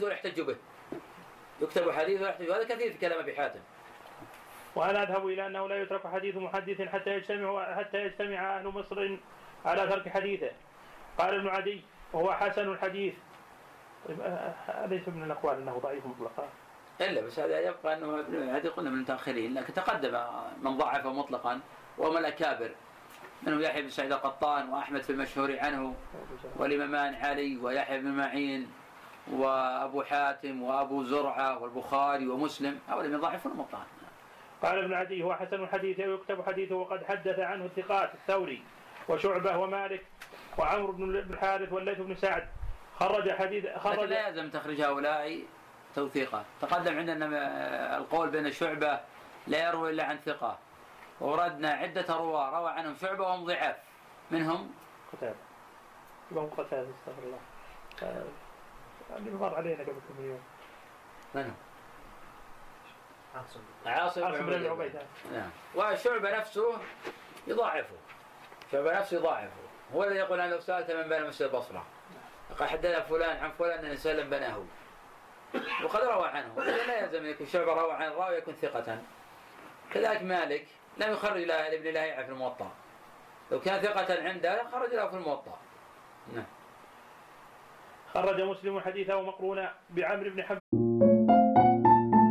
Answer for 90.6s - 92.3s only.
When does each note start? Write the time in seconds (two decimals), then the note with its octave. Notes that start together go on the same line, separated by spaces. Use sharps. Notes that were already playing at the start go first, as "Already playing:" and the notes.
90.72 A#2
91.01 A3 C#5
91.28 C4 F5
91.56 A#2 F#5
91.84 A#2 A5
92.12 A3 A5